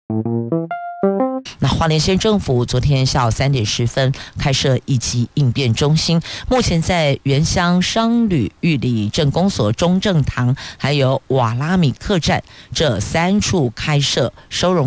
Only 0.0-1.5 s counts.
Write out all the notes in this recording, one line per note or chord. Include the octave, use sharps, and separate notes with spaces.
A2
A#2
E3
F5
G3
C4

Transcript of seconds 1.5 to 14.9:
那花莲县政府昨天下午三点十分开设一级应变中心，目前在原乡商旅、玉里镇公所、中正堂，还有瓦拉米客栈这三处开设收容。